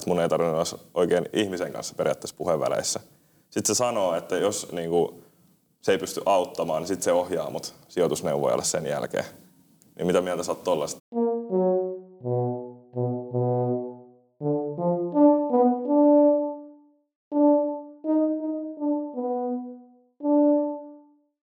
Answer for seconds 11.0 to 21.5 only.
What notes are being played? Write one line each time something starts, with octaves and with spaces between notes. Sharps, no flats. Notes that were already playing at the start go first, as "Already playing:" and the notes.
A#3
F#3
B2
B2
B2
D3
F3
D4
B3
D4
D4
D#4
D#4
D4
B3
D4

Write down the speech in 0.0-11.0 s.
Että mun ei tarvinnut olla oikein ihmisen kanssa periaatteessa puheenväleissä. Sitten se sanoo, että jos niin kuin, se ei pysty auttamaan, niin sitten se ohjaa mut sijoitusneuvojalle sen jälkeen. Niin mitä mieltä sä oot tollaista?